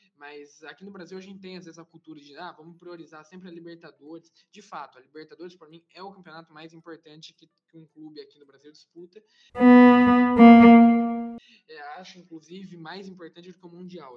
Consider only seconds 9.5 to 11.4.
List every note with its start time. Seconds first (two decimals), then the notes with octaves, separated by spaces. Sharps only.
9.58 B3
10.38 A#3